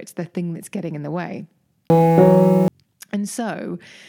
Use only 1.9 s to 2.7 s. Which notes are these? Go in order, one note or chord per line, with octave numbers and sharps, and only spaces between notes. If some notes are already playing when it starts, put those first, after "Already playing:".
Already playing: E3
F#3